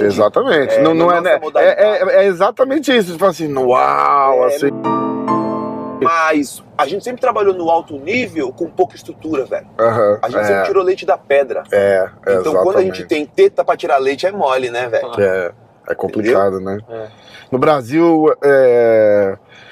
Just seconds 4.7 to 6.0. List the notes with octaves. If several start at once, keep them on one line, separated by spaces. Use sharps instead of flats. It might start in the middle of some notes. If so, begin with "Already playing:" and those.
Already playing: C3 E3 A3
C3 E3 A3 A#5 D6
C3 E3 A3 A5 C6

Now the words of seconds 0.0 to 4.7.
exatamente. É, não, não é, né? É, é, é exatamente isso. Você fala assim, uau, É, assim.